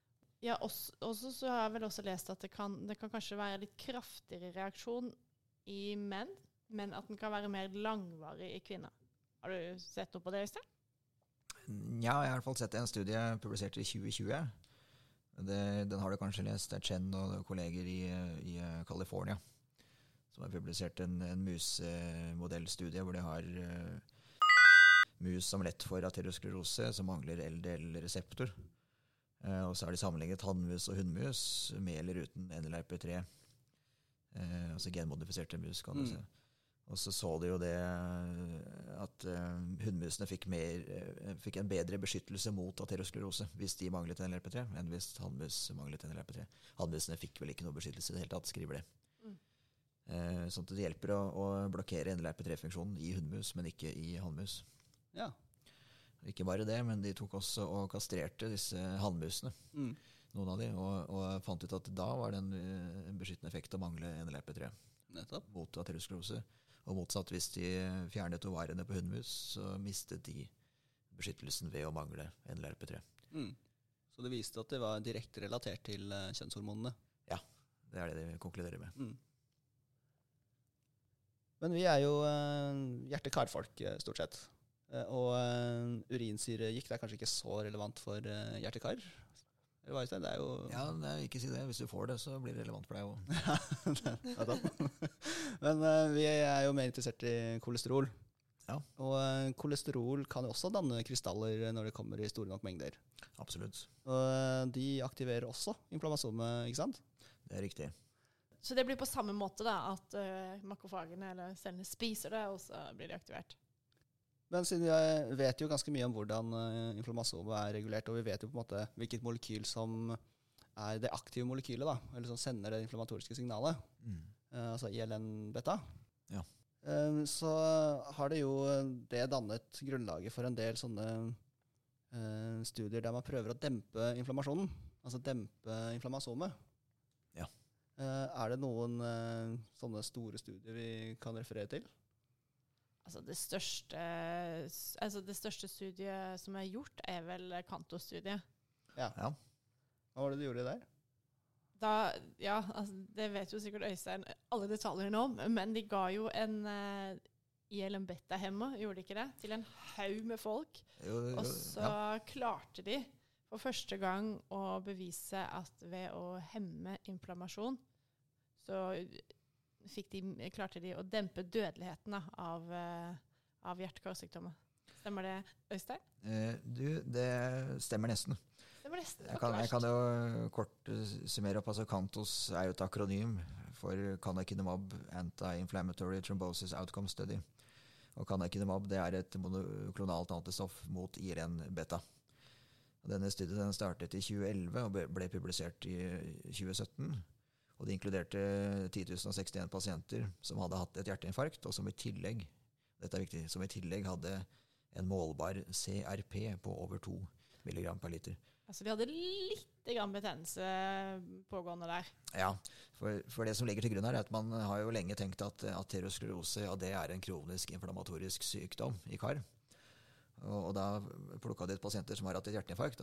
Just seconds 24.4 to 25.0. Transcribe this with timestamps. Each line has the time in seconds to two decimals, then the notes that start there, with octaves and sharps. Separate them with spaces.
24.42 D#6
24.49 B6
24.57 F#6
24.65 G6